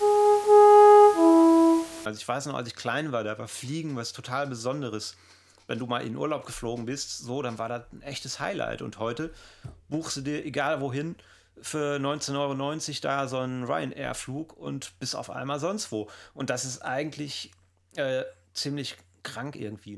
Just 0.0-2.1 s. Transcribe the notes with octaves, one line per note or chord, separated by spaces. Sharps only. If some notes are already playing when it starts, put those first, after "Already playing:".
Already playing: G#4
G#4
E4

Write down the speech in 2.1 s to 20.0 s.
Also ich weiß noch, als ich klein war, da war Fliegen was total Besonderes. Wenn du mal in Urlaub geflogen bist, so, dann war das ein echtes Highlight. Und heute buchst du dir, egal wohin, für 19,90 Euro da so einen Ryanair-Flug und bis auf einmal sonst wo. Und das ist eigentlich äh, ziemlich krank irgendwie.